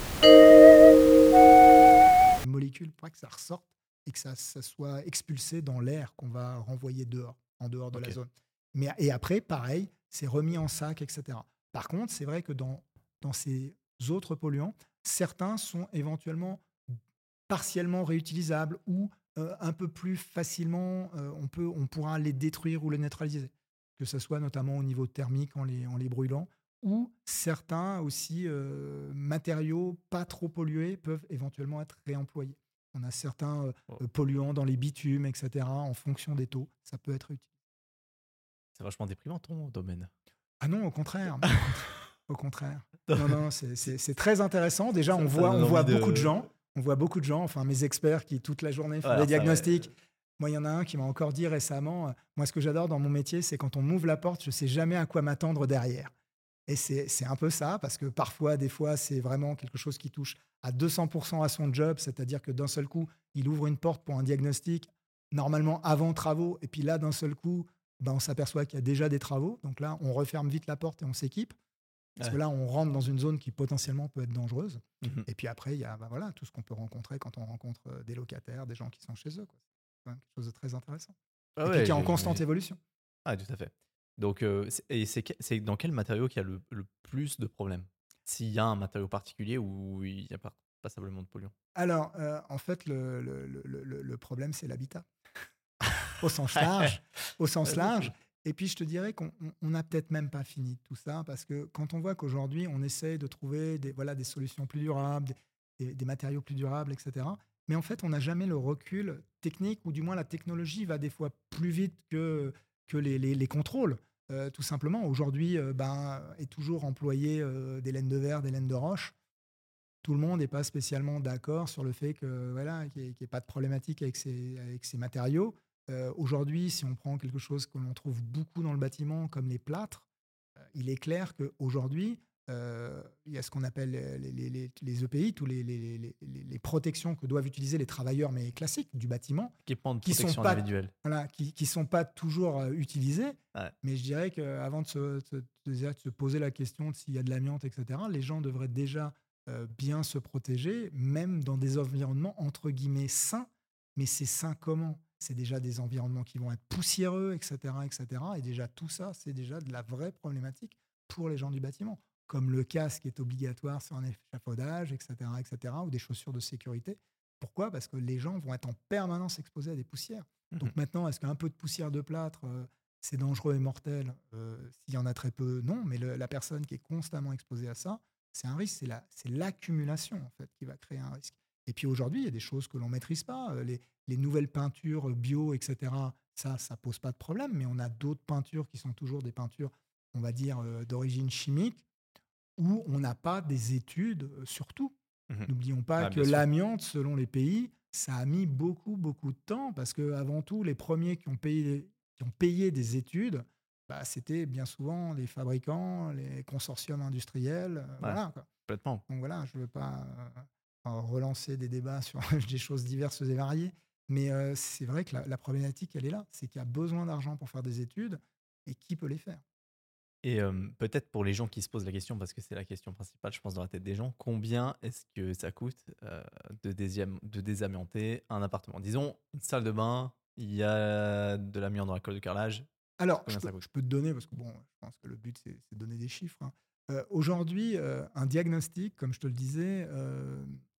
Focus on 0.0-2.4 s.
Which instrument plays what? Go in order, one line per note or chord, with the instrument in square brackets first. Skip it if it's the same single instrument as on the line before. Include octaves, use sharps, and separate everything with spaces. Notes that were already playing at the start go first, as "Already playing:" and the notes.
[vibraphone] D#4 A#4 C5 [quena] D#5
[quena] F#5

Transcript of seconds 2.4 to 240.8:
molécules pour que ça ressorte et que ça, soit expulsé dans l'air qu'on va renvoyer dehors, en dehors de la zone. Mais, et après, pareil, c'est remis en sac, etc. Par contre, c'est vrai que dans, dans ces autres polluants, certains sont éventuellement partiellement réutilisables ou euh, un peu plus facilement, euh, on, peut, on pourra les détruire ou les neutraliser, que ce soit notamment au niveau thermique en les, en les brûlant, ou certains aussi euh, matériaux pas trop pollués peuvent éventuellement être réemployés. On a certains euh, oh. polluants dans les bitumes, etc. En fonction des taux, ça peut être utile. C'est vachement déprimant ton domaine. Ah non, au contraire. au contraire. Non, non, c'est très intéressant. Déjà, on voit, on voit beaucoup de... gens. On voit beaucoup de gens, enfin mes experts qui toute la journée font des diagnostics. Moi, il y en a un qui m'a encore dit récemment, moi, ce que j'adore dans mon métier, c'est quand on m'ouvre la porte, je sais jamais à quoi m'attendre derrière. Et c'est un peu ça, parce que parfois, des fois, c'est vraiment quelque chose qui touche à 200% à son job, c'est-à-dire que d'un seul coup, il ouvre une porte pour un diagnostic, normalement avant travaux, et puis là, d'un seul coup, ben, on s'aperçoit qu'il y a déjà des travaux. Donc là, on referme vite la porte et on s'équipe. Parce que là, on rentre dans une zone qui potentiellement peut être dangereuse. Mhm. Et puis après, il y a ben voilà, tout ce qu'on peut rencontrer quand on rencontre euh, des locataires, des gens qui sont chez eux. C'est quelque chose de très intéressant. Ah et qui est en constante évolution. Ah, tout à fait. Donc, euh, et c'est dans quel matériau qu'il y a le, plus de problèmes? S'il y a un matériau particulier où il n'y a pas passablement de polluants? Alors, euh, en fait, le, le, le, problème, c'est l'habitat. au sens large. au sens large. Et puis, je te dirais qu'on n'a peut-être même pas fini tout ça, parce que quand on voit qu'aujourd'hui, on essaie de trouver des, voilà, des solutions plus durables, des, des matériaux plus durables, etc. Mais en fait, on n'a jamais le recul technique, ou du moins la technologie va des fois plus vite que que les, contrôles. Euh, tout simplement, aujourd'hui, euh, ben, est toujours employé euh, des laines de verre, des laines de roche. Tout le monde n'est pas spécialement d'accord sur le fait que voilà, qu'il n'y ait, pas de problématique avec ces, avec ces matériaux. aujourd'hui, si on prend quelque chose que l'on trouve beaucoup dans le bâtiment, comme les plâtres, il est clair qu'aujourd'hui, euh, il y a ce qu'on appelle les, EPI, e tous les, protections que doivent utiliser les travailleurs, mais classiques du bâtiment. Qui sont pas, Voilà, qui ne sont pas toujours euh, utilisés. Mais je dirais qu'avant de se, se, poser la question de s'il y a de l'amiante, etc., les gens devraient déjà euh, bien se protéger, même dans des environnements entre guillemets sains. Mais c'est sain comment? C'est déjà des environnements qui vont être poussiéreux, etc., etc. Et déjà tout ça, c'est déjà de la vraie problématique pour les gens du bâtiment comme le casque est obligatoire sur un échafaudage, etc., etc., ou des chaussures de sécurité. Pourquoi? Parce que les gens vont être en permanence exposés à des poussières. Mhm. Donc maintenant, est-ce qu'un peu de poussière de plâtre, euh, c'est dangereux et mortel? Euh, S'il y en a très peu, non. Mais la personne qui est constamment exposée à ça, c'est un risque. C'est l'accumulation, en fait, qui va créer un risque. Et puis aujourd'hui, il y a des choses que l'on ne maîtrise pas. Euh, les, les, nouvelles peintures bio, etc., ça, ça pose pas de problème. Mais on a d'autres peintures qui sont toujours des peintures, on va dire, d'origine chimique où on n'a pas des études euh, sur tout. Mhm. N'oublions pas ah, que l'amiante, selon les pays, ça a mis beaucoup, beaucoup de temps parce que avant tout, les premiers qui ont payé, qui ont payé des études, bah, c'était bien souvent les fabricants, les consortiums industriels. Euh, voilà, Complètement. Donc voilà, je ne veux pas euh, relancer des débats sur des choses diverses et variées, mais c'est vrai que la problématique, elle est là. C'est qu'il y a besoin d'argent pour faire des études et qui peut les faire? Et peut-être pour les gens qui se posent la question, parce que c'est la question principale, je pense, dans la tête des gens, combien est-ce que ça coûte de, de désamianter un appartement? Disons, une salle de bain, il y a de l'amiante dans la colle de carrelage. Alors, je peux, je peux, te donner, parce que bon, je pense que le but, c'est de donner des chiffres. Hein. Aujourd'hui, un diagnostic, comme je te le disais,